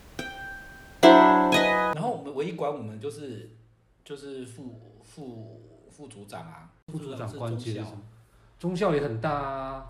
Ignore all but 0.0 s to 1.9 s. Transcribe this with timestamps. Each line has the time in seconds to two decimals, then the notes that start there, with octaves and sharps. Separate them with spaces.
0.19 G5
1.03 F#3 D4 E4 C5
1.52 B4 D#5 G#5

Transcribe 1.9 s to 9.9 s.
然后我们唯一管我们就是就是副副副组长啊。副组长是什么？中校也很大啊。